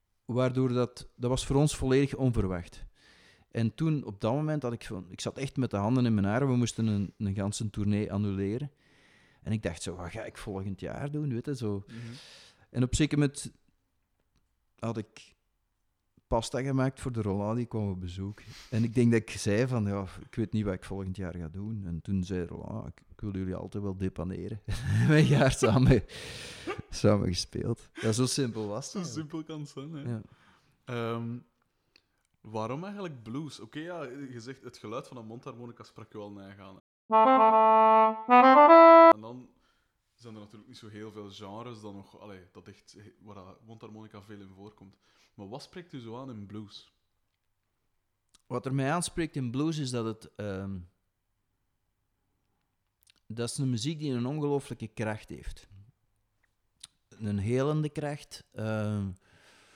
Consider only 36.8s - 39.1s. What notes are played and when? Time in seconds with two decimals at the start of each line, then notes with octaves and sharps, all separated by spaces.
37.12 A3
37.25 C4
37.38 A3
37.51 A3
38.30 B3
38.42 C4
38.55 D4
38.68 E4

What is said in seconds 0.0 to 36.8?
waardoor dat, dat was voor ons volledig onverwacht. En toen, op dat moment, had ik van, ik zat echt met de handen in mijn haren, we moesten een, een ganse tournee annuleren. En ik dacht zo, wat ga ik volgend jaar doen, weet je, zo... Mhm. En op zeker moment had ik pasta gemaakt voor de Roland, die kwam op bezoek. En ik denk dat ik zei van, ja, ik weet niet wat ik volgend jaar ga doen. En toen zei Roland, ik, ik wil jullie altijd wel depaneren. En wij jaar samen, samen gespeeld. Ja, zo simpel was Zo het. simpel kan het zijn. Hè? Ja. Ehm, waarom eigenlijk blues? Oké, ja, je zegt het geluid van een mondharmonica sprak je wel nagaan.